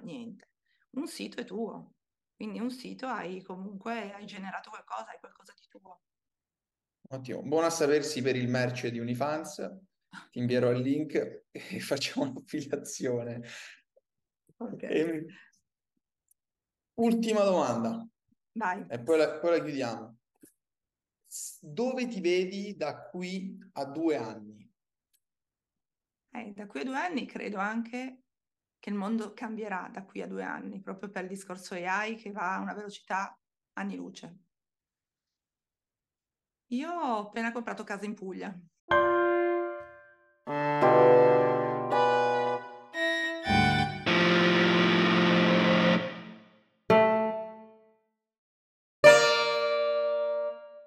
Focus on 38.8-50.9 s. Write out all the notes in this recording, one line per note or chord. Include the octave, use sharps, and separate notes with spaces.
F4 D5 C6 G6
D3
B2 F4 G4
B4 D5 G#5
E4 A#6
D2 G#2 G3 F#5 G5 A6
A2 F3
A3
A#3 D5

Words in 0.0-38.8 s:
Niente un sito è tuo. Quindi un sito hai comunque, hai generato qualcosa, hai qualcosa di tuo. Ottimo, buono a sapersi per il merce di Unifans. Ti invierò il link e facciamo un'affiliazione. Okay. E... Ultima domanda. Vai. E poi la, poi la chiudiamo. Dove ti vedi da qui a due anni? Eh, da qui a due anni credo anche che il mondo cambierà da qui a due anni, proprio per il discorso AI che va a una velocità anni luce. Io ho appena comprato casa in Puglia,